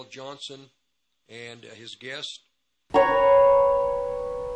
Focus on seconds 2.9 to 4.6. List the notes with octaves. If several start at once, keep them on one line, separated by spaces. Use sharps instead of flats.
B4 C#5 G5 A#5